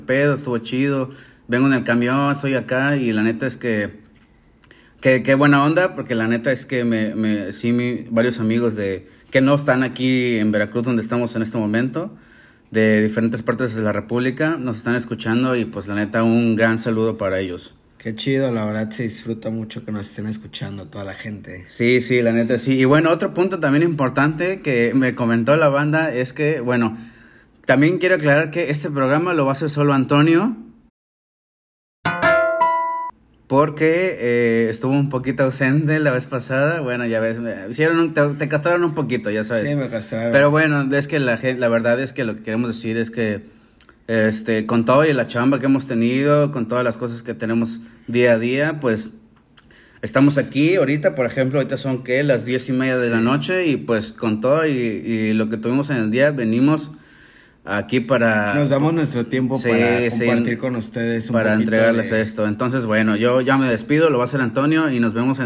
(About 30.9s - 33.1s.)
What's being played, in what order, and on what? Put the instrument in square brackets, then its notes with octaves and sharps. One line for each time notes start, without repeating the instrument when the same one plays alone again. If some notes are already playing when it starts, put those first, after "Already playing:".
[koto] F3 B4
E4 F4
[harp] B5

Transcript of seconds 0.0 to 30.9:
pedo, estuvo chido. Vengo en el camión, estoy acá y la neta es que Qué, buena onda, porque la neta es que me, me sí, mi, varios amigos de que no están aquí en Veracruz, donde estamos en este momento, de diferentes partes de la República, nos están escuchando y pues la neta un gran saludo para ellos. Qué chido, la verdad se disfruta mucho que nos estén escuchando toda la gente. Sí, sí, la neta sí. Y bueno, otro punto también importante que me comentó la banda es que, bueno, también quiero aclarar que este programa lo va a hacer solo Antonio